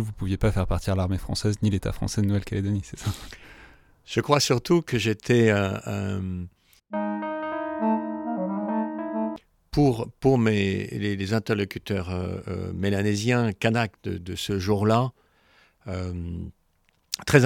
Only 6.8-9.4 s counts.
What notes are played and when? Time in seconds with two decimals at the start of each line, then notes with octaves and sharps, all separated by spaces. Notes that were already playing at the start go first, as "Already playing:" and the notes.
6.93 G#3 D#4
7.22 D#4
7.43 D#4
7.52 E4
7.81 A3
8.25 A#3
8.37 F#3
8.47 G3
8.58 G#3
8.68 A3 D#4
8.98 E4
9.13 A3